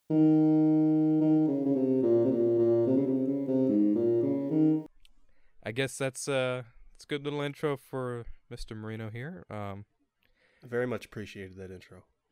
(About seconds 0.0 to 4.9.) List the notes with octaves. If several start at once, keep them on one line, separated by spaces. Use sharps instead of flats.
D#3
D#3
C#3
C#3
C3
A#2
C3
A#2
A#2
C3
C#3
C3
C#3
C3
G#2
A#2
C#3
D#3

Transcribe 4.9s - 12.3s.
I guess that's uh, it's a good little intro for Mr. Marino here. Um, Very much appreciated that intro.